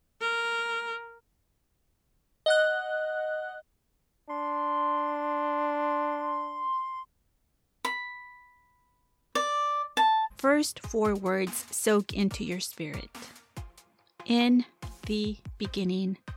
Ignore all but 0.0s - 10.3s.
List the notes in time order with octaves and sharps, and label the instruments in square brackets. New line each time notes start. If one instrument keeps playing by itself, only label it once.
[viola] A#4
[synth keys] D#5 F#5 F#6
[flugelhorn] D4 [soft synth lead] C6
[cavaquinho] B5
D5
A5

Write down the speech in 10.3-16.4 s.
first four words soak into your spirit. In the beginning,